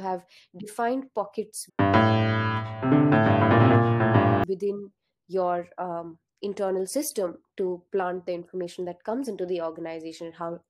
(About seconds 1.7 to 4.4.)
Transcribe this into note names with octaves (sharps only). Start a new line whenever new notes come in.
G2
A2
C3
D3
A2
G2
A2
A#2
C3
A#2
A2
G2